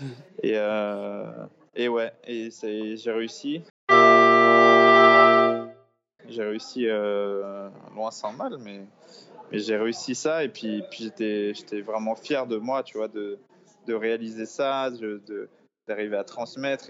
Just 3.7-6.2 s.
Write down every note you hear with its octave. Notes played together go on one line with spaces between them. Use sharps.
A#2 G4 E5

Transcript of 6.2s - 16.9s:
J'ai réussi, euh, loin sans mal, mais, j'ai réussi ça. Et puis, j'étais, vraiment fier de moi, tu vois, de, réaliser ça, d'arriver à transmettre.